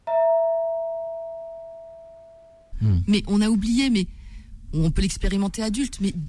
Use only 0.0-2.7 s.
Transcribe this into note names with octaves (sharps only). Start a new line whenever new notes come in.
E5 A#5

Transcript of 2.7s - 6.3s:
Mm. Mais on a oublié, mais on peut l'expérimenter adulte, mais